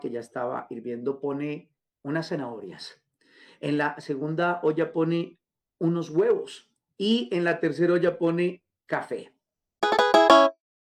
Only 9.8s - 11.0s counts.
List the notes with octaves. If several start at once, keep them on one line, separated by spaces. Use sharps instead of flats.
G#4 B4
A4
G#4 B4
E4 G#4
C#4 E4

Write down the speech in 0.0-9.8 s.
que ya estaba hirviendo pone unas zanahorias. En la segunda olla pone unos huevos y en la tercera olla pone café.